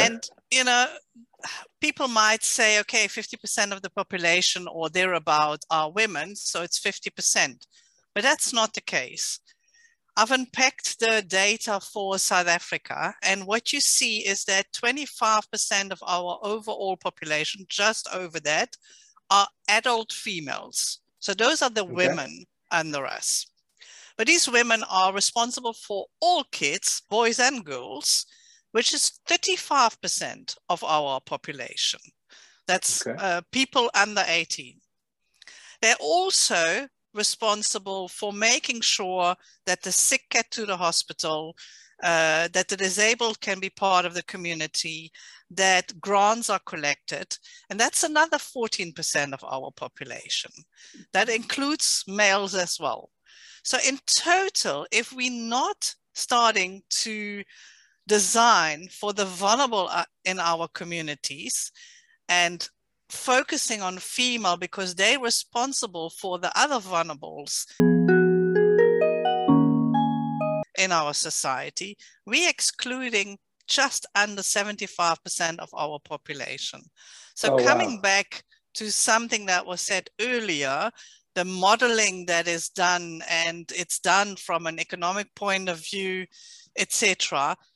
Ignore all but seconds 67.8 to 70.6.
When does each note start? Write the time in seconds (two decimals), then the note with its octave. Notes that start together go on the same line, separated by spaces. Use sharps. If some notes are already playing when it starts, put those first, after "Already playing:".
Already playing: F3 B3 G#4
68.08 F#4
68.55 G#4
68.78 A#4
69.01 D#5
69.25 F#5
69.48 D#3 A#3 C#4
69.94 G#5
70.41 D#5